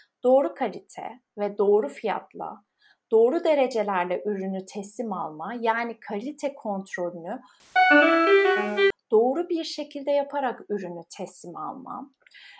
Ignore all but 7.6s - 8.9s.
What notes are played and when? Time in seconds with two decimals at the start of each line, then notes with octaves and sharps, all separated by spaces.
7.76 F#5
7.91 D4
8.02 E4
8.26 G4
8.45 F#4
8.56 G#3
8.77 G4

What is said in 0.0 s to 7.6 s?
Doğru kalite ve doğru fiyatla doğru derecelerle ürünü teslim alma yani kalite kontrolünü